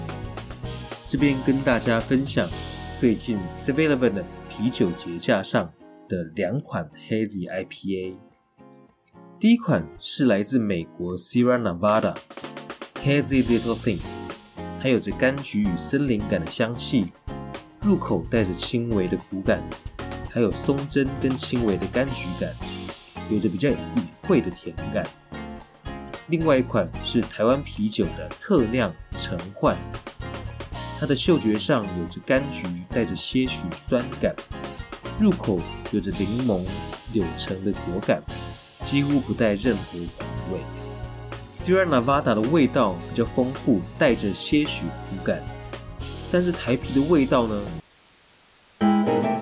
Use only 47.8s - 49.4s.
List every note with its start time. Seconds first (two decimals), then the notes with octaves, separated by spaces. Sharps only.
48.81 G#3 E4 G5
49.06 B2 B3 C4 D#4 G#4 A#4
49.21 E2 C3 A3 E5 G5